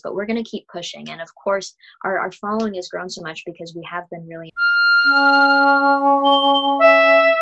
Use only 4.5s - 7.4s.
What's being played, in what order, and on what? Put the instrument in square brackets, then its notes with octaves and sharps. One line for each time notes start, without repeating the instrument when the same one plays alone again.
[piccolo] F6
[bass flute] C#4
[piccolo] G7
E5